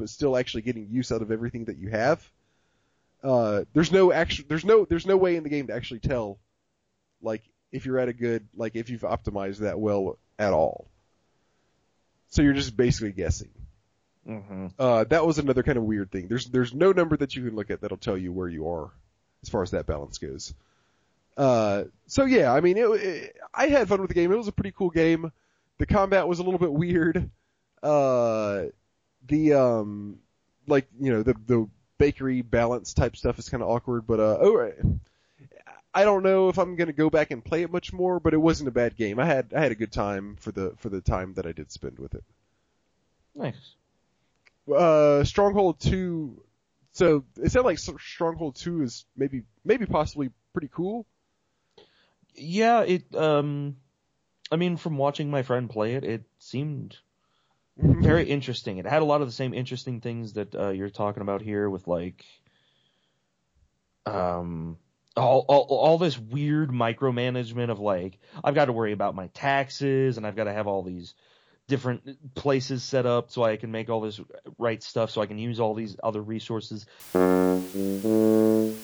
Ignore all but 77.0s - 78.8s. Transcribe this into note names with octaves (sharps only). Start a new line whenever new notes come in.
F#2
G2
A2